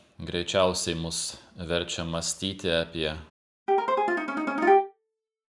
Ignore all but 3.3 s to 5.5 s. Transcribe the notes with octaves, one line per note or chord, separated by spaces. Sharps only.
G4
A#4
C5
G#4
F4
D#4
C#4
D#4
C#4
D#4
F4
G4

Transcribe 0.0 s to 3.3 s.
greičiausiai mus verčia mąstyti apie